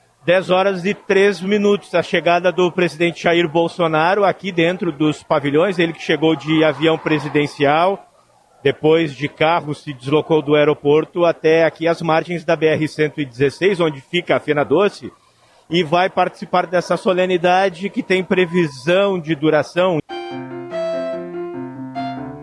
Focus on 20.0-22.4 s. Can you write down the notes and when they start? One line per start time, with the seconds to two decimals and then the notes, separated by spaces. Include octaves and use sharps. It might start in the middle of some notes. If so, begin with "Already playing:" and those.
20.10 F4 G5
20.31 C3
20.50 F4
20.71 F3 E5
20.93 C4
21.13 F3
21.33 F4
21.54 C3
21.75 C3
21.95 C3 F5
22.17 D2